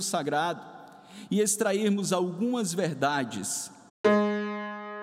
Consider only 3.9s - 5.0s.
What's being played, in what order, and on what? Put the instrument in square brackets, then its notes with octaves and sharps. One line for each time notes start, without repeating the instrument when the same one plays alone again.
[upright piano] G#3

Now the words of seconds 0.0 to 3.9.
sagrado e extrairmos algumas verdades